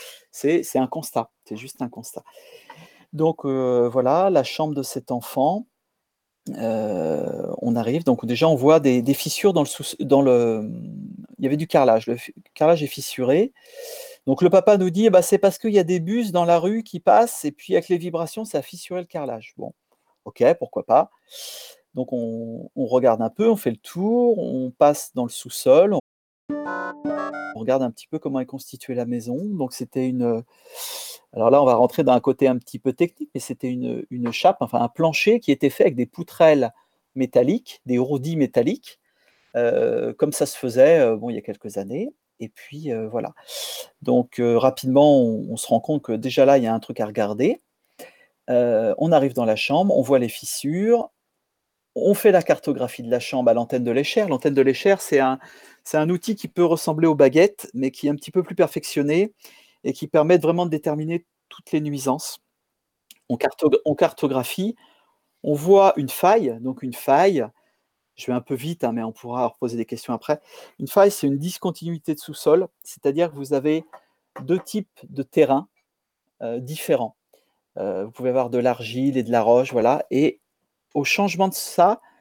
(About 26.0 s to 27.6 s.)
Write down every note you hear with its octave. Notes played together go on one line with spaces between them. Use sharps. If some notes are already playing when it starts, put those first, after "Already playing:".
D4 D5
F#3 F4 B4 A5
D4 D#5 F#5
G4 C#5 E5
F5 F#5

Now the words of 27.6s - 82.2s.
regarde un petit peu comment est constituée la maison. Donc c'était une... Alors là, on va rentrer dans un côté un petit peu technique, mais c'était une, une chape, enfin un plancher qui était fait avec des poutrelles métalliques, des rodis métalliques, euh, comme ça se faisait euh, bon, il y a quelques années. Et puis voilà. Donc rapidement, on, se rend compte que déjà là, il y a un truc à regarder. on arrive dans la chambre, on voit les fissures, on fait la cartographie de la chambre à l'antenne de l'échelle. L'antenne de l'échelle, c'est un, un, outil qui peut ressembler aux baguettes, mais qui est un petit peu plus perfectionné et qui permet vraiment de déterminer toutes les nuisances. On, cartographie, on voit une faille, donc une faille, je vais un peu vite, hein, mais on pourra reposer des questions après. Une faille, c'est une discontinuité de sous-sol, c'est-à-dire que vous avez deux types de terrains euh, différents. Euh, vous pouvez avoir de l'argile et de la roche, voilà. Et au changement de ça,